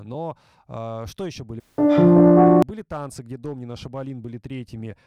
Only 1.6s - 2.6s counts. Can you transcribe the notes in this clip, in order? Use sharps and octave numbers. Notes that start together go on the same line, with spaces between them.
D4
F3
D4
F#4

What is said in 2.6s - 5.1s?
Были танцы, где Домнин и Шабалин были третьими.